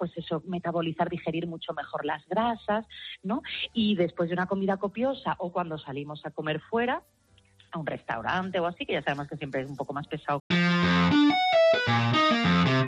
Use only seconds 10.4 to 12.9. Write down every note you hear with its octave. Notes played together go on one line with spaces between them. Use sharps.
F3
F2
D4
F#5
E5
B4
A#2
D#4
A#3
F2
C3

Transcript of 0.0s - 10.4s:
Pues eso, metabolizar, digerir mucho mejor las grasas, ¿no? Y después de una comida copiosa o cuando salimos a comer fuera, a un restaurante o así, que ya sabemos que siempre es un poco más pesado